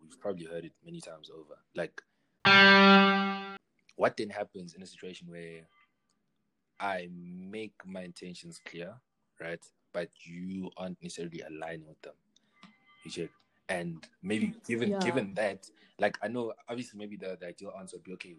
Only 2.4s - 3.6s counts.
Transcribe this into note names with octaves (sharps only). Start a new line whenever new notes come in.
G3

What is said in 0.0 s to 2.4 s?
We've probably heard it many times over. Like,